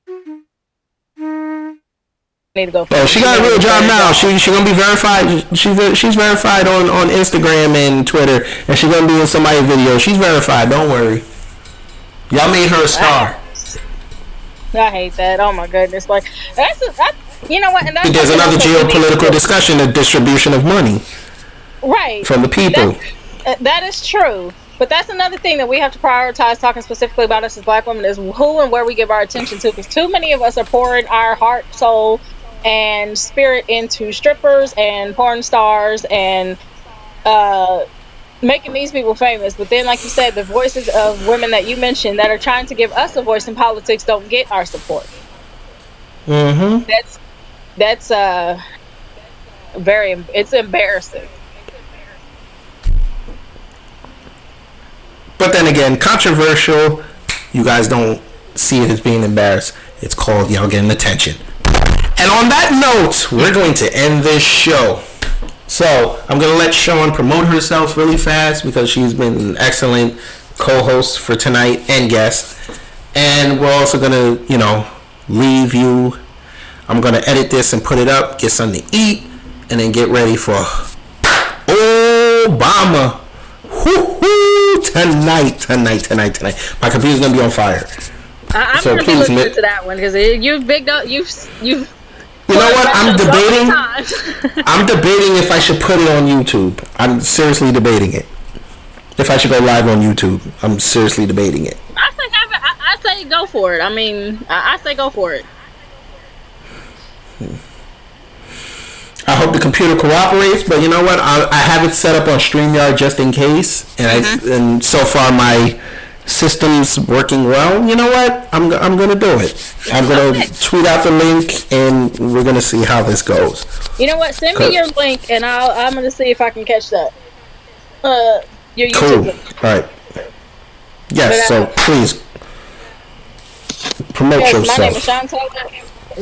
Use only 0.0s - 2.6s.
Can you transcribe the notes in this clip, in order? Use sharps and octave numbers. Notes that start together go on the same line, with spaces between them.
F#4
D#4
D#4